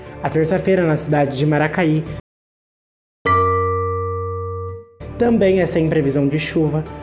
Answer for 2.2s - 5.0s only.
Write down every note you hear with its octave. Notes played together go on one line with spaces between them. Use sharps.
F#2 A#4 D6 B6